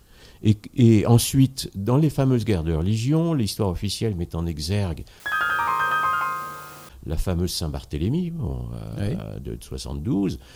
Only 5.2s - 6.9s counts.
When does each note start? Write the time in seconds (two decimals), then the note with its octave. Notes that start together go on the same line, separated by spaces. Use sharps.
5.26 G#6
5.32 D#6 G6
5.41 F6 G#6
5.50 D#6 G6
5.59 A#5 D6
5.67 C6 D#6
5.80 D#6 G6
5.91 D#6 G6
6.03 C6 D#6
6.13 F6
6.21 C6 D#6